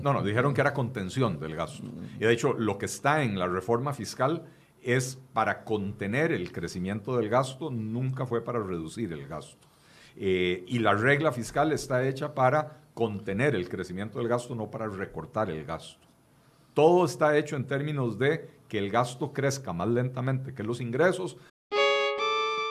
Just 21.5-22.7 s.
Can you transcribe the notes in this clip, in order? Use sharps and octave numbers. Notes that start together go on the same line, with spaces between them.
G#4 C#5
A4 D6